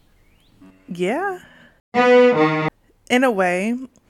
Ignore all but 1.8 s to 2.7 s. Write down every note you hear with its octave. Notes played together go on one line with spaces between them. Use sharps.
B3
D#3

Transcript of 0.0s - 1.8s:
Yeah.